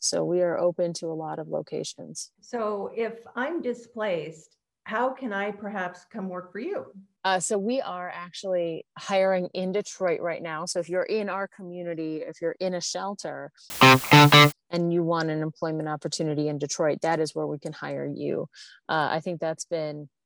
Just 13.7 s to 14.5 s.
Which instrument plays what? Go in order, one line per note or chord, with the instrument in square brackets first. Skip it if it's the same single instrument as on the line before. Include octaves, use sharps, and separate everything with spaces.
[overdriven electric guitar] C3
D3
D3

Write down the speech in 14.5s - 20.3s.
and you want an employment opportunity in Detroit, that is where we can hire you. Uh, I think that's been